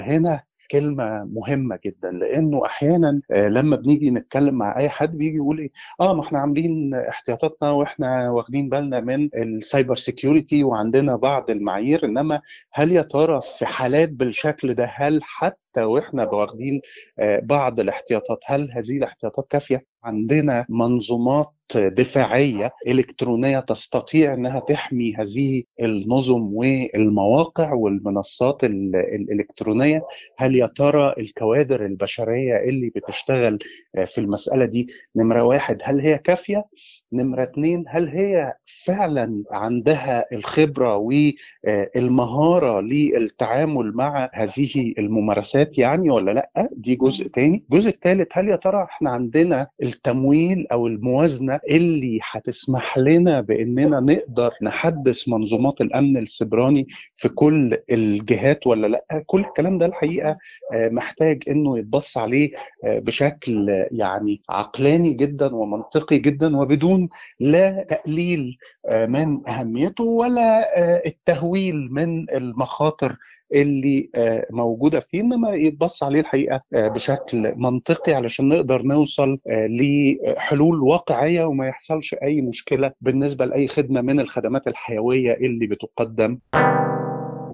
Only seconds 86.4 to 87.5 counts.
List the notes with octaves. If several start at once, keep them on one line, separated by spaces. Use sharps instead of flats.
C3 D#3 G3 B3